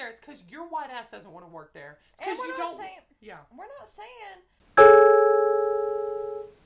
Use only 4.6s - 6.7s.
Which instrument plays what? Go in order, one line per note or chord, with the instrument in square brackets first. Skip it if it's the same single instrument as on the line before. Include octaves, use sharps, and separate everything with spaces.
[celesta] G#4 A4 C#5 G#5 E6 G#6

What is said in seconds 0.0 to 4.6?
there? It's because your white ass doesn't want to work there. It's And because we're you don't. saying yeah, we're not saying